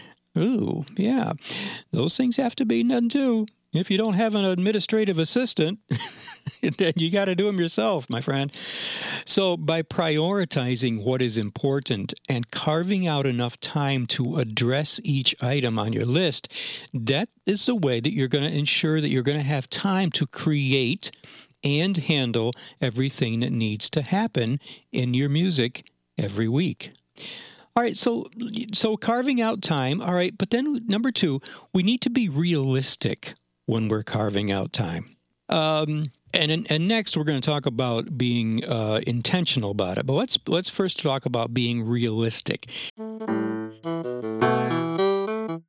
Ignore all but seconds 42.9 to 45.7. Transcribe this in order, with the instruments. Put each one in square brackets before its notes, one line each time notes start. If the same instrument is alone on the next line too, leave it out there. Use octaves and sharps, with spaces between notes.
[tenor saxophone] A3
A3
[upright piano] A2 [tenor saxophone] G3
[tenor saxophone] E3
B2
A2
[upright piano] B2 [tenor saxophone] A3
[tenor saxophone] E3
G3
A3
E3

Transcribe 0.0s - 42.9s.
Ooh, yeah. Those things have to be done too. If you don't have an administrative assistant, then you got to do them yourself, my friend. So, by prioritizing what is important and carving out enough time to address each item on your list, that is the way that you're going to ensure that you're going to have time to create and handle everything that needs to happen in your music every week. All right, so so carving out time. All right, but then number 2, we need to be realistic when we're carving out time. Um, and and next we're going to talk about being uh, intentional about it. But let's let's first talk about being realistic.